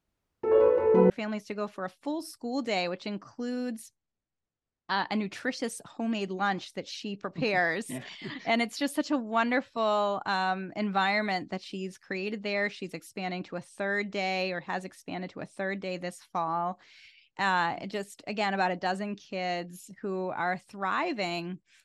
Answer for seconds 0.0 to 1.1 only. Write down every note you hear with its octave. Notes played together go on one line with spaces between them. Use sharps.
A4
C#5
B4
A4
F#3 B4